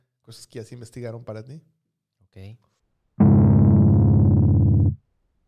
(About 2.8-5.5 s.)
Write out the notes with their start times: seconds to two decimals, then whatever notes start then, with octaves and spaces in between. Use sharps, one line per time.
3.20 F2 G#2 C#3 G#3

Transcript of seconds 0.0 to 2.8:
cosas que ya se investigaron para ti. Ok.